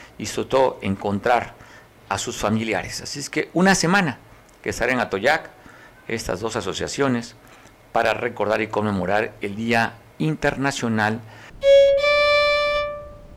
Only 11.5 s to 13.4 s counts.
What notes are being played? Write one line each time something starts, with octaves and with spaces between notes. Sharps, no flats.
C#5
D5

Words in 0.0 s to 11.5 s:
y sobre todo encontrar a sus familiares. Así es que una semana que estarán en Atoyac, estas dos asociaciones, para recordar y conmemorar el Día Internacional